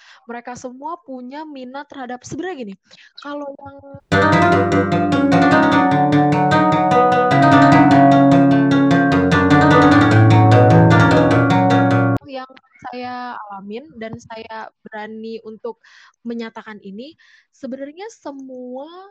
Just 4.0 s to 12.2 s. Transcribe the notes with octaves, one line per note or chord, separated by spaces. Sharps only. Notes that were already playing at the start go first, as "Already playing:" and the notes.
G2 D4
D#4
F3 E4
F4
G2
G2
F3
C#4
F3 F#4
D4
G#3 D#4
C#4
F#3 D4
D3
D3
F#3
F#3 D#4
F#3
B3
B3
C#3 E4
D#4
C#3 D4
D#4
F#3 E4
C#3
C#4
F3
A3
C#4
F3
F#2
F#2 D4
D3 D4
D#4
B3 D4
C#4
A2 D4
C#4
A2
F#3
B2
E2
A#3 D4
C#4
B2
C#4
A#2
F#3
A#2 C#4
A#2